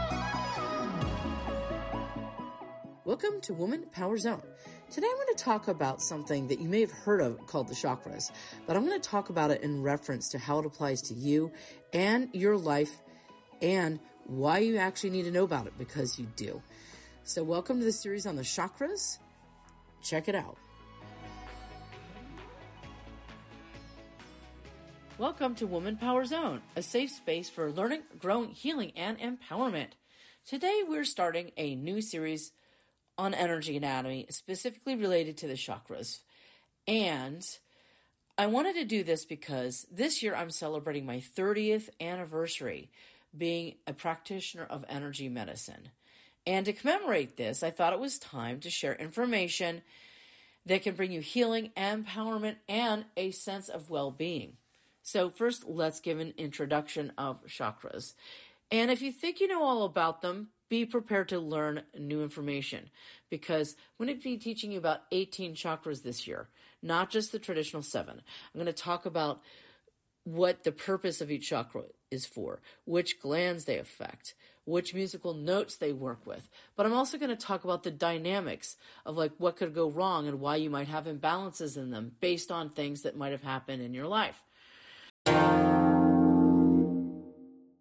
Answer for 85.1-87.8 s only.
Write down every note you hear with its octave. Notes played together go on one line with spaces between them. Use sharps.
F2 D#3